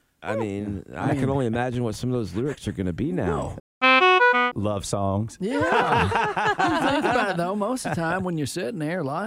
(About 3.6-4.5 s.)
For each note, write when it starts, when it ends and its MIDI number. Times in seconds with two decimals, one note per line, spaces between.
3.83 3.99 60
4.01 4.18 66
4.20 4.31 71
4.33 4.47 59